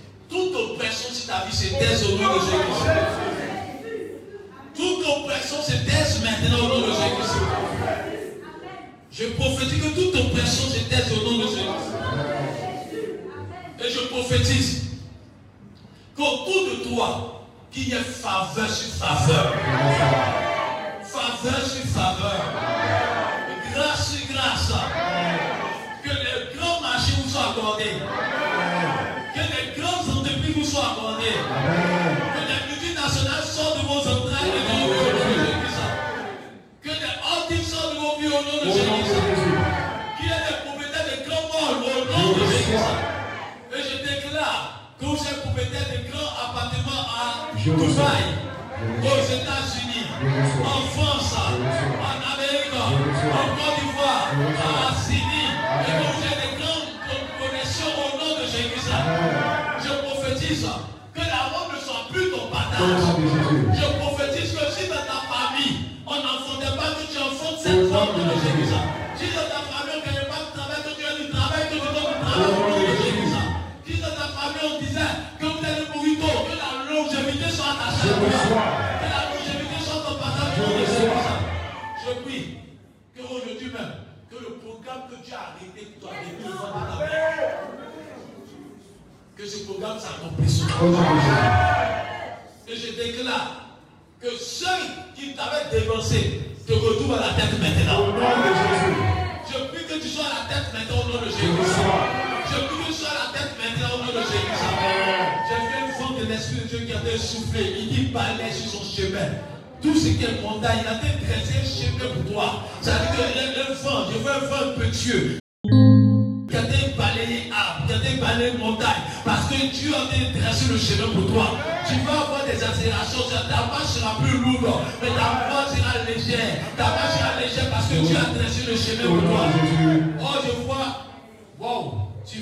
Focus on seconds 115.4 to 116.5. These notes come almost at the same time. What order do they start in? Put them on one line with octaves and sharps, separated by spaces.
G#3 A2 C4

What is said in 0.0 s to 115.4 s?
Toute oppression sur ta vie taise au nom de Jésus-Christ. Toute oppression se taise maintenant au nom de Jésus-Christ. Je prophétise que toute oppression se taise au nom de Jésus-Christ. Et je prophétise qu'autour de toi, qu'il y ait faveur sur faveur. Faveur sur faveur. Grâce sur grâce. Que les grands marchés vous soient accordés. Au nom de Jésus. Qu'il des de grands au nom de Jésus. Et je déclare que vous êtes propriétaire de grands appartements à. Dubaï, aux. États-Unis, en France, en Amérique, en Côte d'Ivoire, à Sydney, et que vous ayez des grandes connexions au nom de Jésus. Je prophétise que la mort ne soit plus ton partage. Que ce programme s'accomplisse. Au. Et je déclare que ceux qui t'avaient dévancé te retrouvent à la tête Au maintenant. nom de Jésus. Je prie que tu sois à la tête maintenant au nom de Jésus. Je prie que tu sois à la tête maintenant au nom de Jésus. J'ai vu un vent de l'Esprit de Dieu qui a été soufflé. Il dit balai sur son chemin. Tout ce qui est montagne, il a été dressé un chemin pour toi. Ça veut dire que le, vent, je veux un vent impétueux